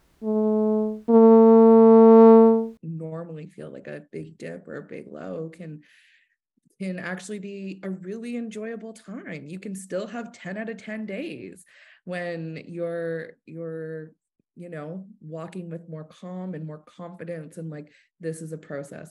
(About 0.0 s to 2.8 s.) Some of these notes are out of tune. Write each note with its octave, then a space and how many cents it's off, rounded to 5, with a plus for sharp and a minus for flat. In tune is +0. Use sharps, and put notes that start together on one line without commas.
A3 -40
A3 +40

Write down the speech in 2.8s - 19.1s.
normally feel like a big dip or a big low can can actually be a really enjoyable time. You can still have 10 out of 10 days when you're you're you know walking with more calm and more confidence and like this is a process